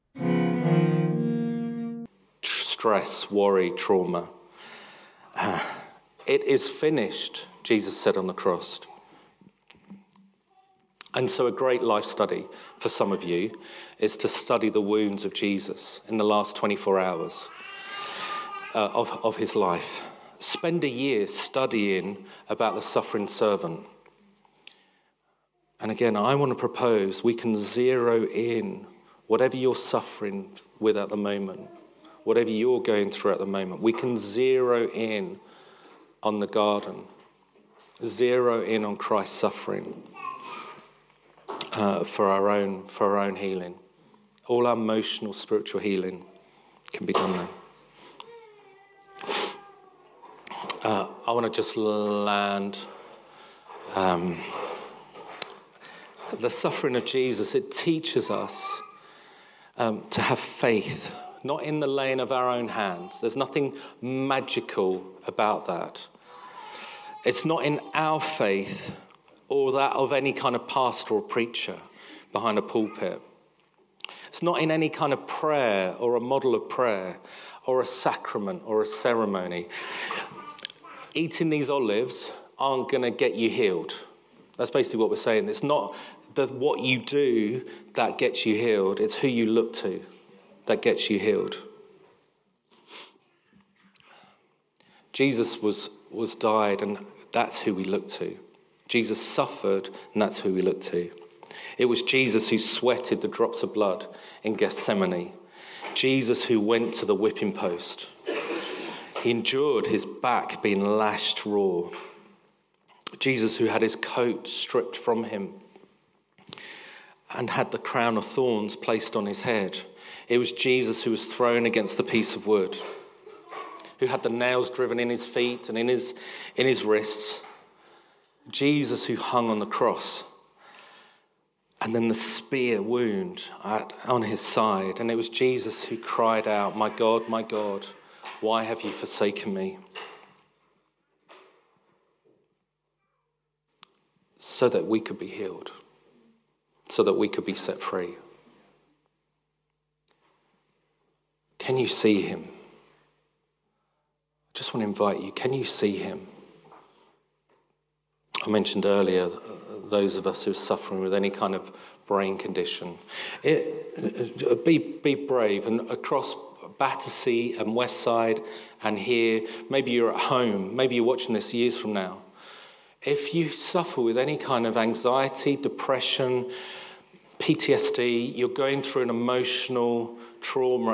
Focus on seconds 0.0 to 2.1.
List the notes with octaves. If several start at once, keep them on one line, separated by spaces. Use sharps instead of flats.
C#3 F3 B3
D#3 F3
A#3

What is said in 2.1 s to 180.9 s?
tr- stress, worry, trauma. Uh, it is finished, Jesus said on the cross. And so, a great life study for some of you is to study the wounds of Jesus in the last 24 hours uh, of, of his life. Spend a year studying about the suffering servant. And again, I want to propose we can zero in whatever you're suffering with at the moment, whatever you're going through at the moment, we can zero in on the garden, zero in on Christ's suffering uh, for, our own, for our own healing. All our emotional, spiritual healing can be done there. Uh, I want to just land. Um, the suffering of Jesus, it teaches us um, to have faith, not in the laying of our own hands. There's nothing magical about that. It's not in our faith or that of any kind of pastor or preacher behind a pulpit. It's not in any kind of prayer or a model of prayer or a sacrament or a ceremony. Eating these olives aren't going to get you healed. That's basically what we're saying. It's not the, what you do that gets you healed, it's who you look to that gets you healed. Jesus was, was died, and that's who we look to. Jesus suffered, and that's who we look to. It was Jesus who sweated the drops of blood in Gethsemane. Jesus who went to the whipping post. He endured his back being lashed raw. Jesus who had his coat stripped from him and had the crown of thorns placed on his head. It was Jesus who was thrown against the piece of wood, who had the nails driven in his feet and in his, in his wrists. Jesus who hung on the cross. And then the spear wound at, on his side. And it was Jesus who cried out, My God, my God, why have you forsaken me? So that we could be healed so that we could be set free. Can you see him? I just want to invite you can you see him? I mentioned earlier, uh, those of us who are suffering with any kind of brain condition, it, uh, be, be brave. And across Battersea and Westside and here, maybe you're at home, maybe you're watching this years from now. If you suffer with any kind of anxiety, depression, PTSD, you're going through an emotional trauma